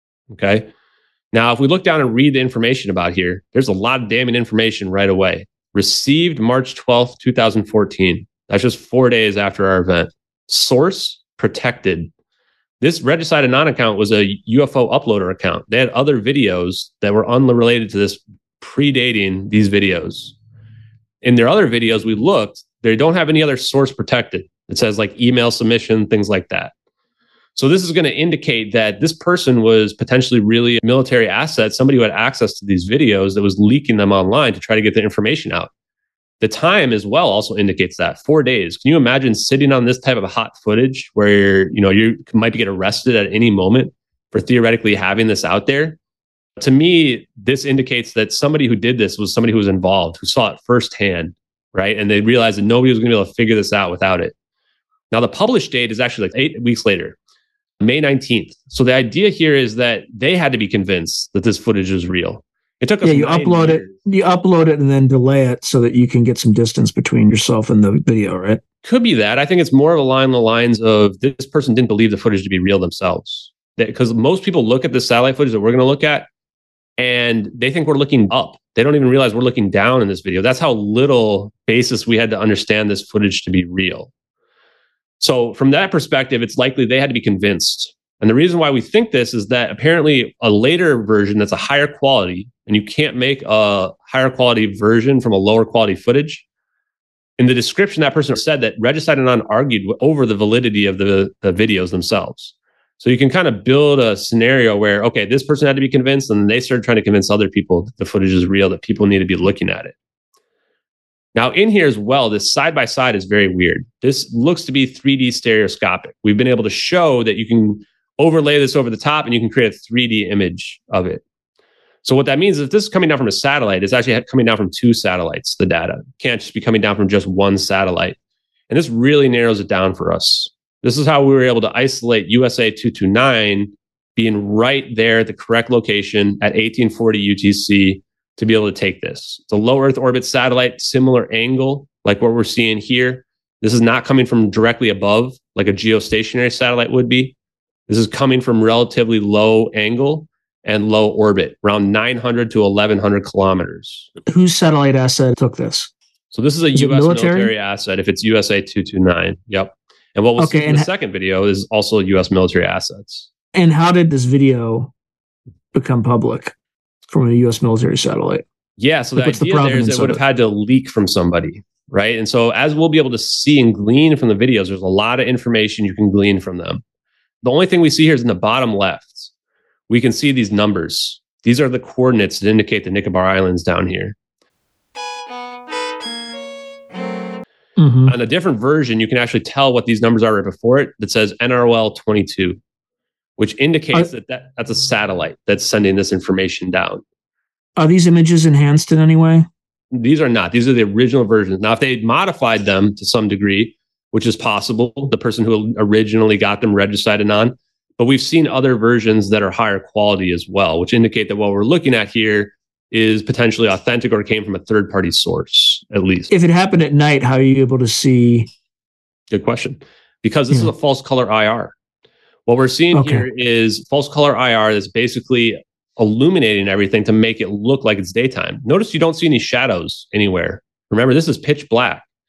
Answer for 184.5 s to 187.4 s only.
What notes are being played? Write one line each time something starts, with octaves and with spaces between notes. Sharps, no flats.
B4 G#5
B3
D#4 A4 B4
A#3 G#6
C#5
F#3 A3 C4 A#4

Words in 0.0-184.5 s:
Okay. Now, if we look down and read the information about here, there's a lot of damning information right away. Received March 12th, 2014. That's just four days after our event. Source protected. This Regicide Anon account was a UFO uploader account. They had other videos that were unrelated to this, predating these videos. In their other videos, we looked, they don't have any other source protected. It says like email submission, things like that. So this is going to indicate that this person was potentially really a military asset, somebody who had access to these videos that was leaking them online to try to get the information out. The time as well also indicates that four days. Can you imagine sitting on this type of hot footage where you know you might get arrested at any moment for theoretically having this out there? To me, this indicates that somebody who did this was somebody who was involved, who saw it firsthand, right? And they realized that nobody was going to be able to figure this out without it. Now, the published date is actually like eight weeks later, May 19th. So the idea here is that they had to be convinced that this footage was real. It took us yeah, you upload years. it, you upload it and then delay it so that you can get some distance between yourself and the video, right? Could be that. I think it's more of a line the lines of this person didn't believe the footage to be real themselves. Because most people look at the satellite footage that we're going to look at and they think we're looking up. They don't even realize we're looking down in this video. That's how little basis we had to understand this footage to be real. So, from that perspective, it's likely they had to be convinced. And the reason why we think this is that apparently a later version that's a higher quality, and you can't make a higher quality version from a lower quality footage. In the description, that person said that Regicide Anon argued over the validity of the, the videos themselves. So you can kind of build a scenario where, okay, this person had to be convinced, and they started trying to convince other people that the footage is real, that people need to be looking at it. Now, in here as well, this side by side is very weird. This looks to be 3D stereoscopic. We've been able to show that you can overlay this over the top and you can create a 3D image of it. So what that means is if this is coming down from a satellite, it's actually coming down from two satellites, the data. It can't just be coming down from just one satellite. And this really narrows it down for us. This is how we were able to isolate USA 229 being right there at the correct location at 1840 UTC to be able to take this. It's a low Earth orbit satellite, similar angle like what we're seeing here. This is not coming from directly above like a geostationary satellite would be. This is coming from relatively low angle and low orbit, around 900 to 1100 kilometers. Whose satellite asset took this? So this is a is U.S. Military? military? asset. If it's USA 229, yep. And what we'll okay, see in the ha- second video is also U.S. military assets. And how did this video become public from a U.S. military satellite? Yeah, so like the idea the there is it would have had to leak from somebody, right? And so as we'll be able to see and glean from the videos, there's a lot of information you can glean from them. The only thing we see here is in the bottom left. We can see these numbers. These are the coordinates that indicate the Nicobar Islands down here.